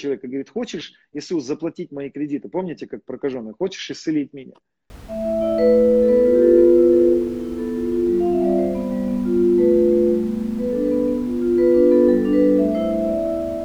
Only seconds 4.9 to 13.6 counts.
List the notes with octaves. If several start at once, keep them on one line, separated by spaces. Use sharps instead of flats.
A3 E5
E4 E5
E4 D5
A3 B4
E4
E4
A4
B3 B4
F4 B4
G4
F4 A4
B3 B4
E4 C5
E4 A4
B3 A4
E4
E4
B3 A4
F4
F4
G3
F5
C4
E5
G3 D5
G3 C5
B3
G3
B3
F4
F4
A3 B4
D4
A3
G3
B3
G3
B3 B4
D4 A4
B4
B3
B3
F4
F4
B3 B4
D4 B4
B3 A4
G3 A4
D4
B4
G3
A3 E5
E4 C5
E4 C5
E5
B3 D5
E4
E5
E4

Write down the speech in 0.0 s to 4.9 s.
человек и говорит, хочешь, Иисус, заплатить мои кредиты? Помните, как прокаженный, хочешь исцелить меня?